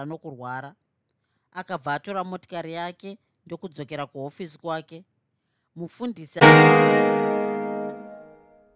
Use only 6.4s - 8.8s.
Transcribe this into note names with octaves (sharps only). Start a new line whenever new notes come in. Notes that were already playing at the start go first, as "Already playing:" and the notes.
D#3 G#3 A#3 B3